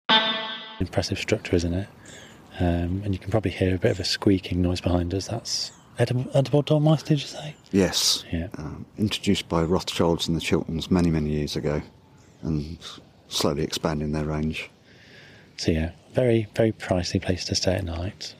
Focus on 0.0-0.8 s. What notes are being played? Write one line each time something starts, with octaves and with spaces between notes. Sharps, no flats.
A3